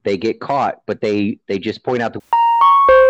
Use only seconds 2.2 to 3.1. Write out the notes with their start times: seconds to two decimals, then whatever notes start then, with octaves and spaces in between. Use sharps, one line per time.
2.33 A#5
2.61 C#6
2.89 C5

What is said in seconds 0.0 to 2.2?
They get caught, but they they just point out the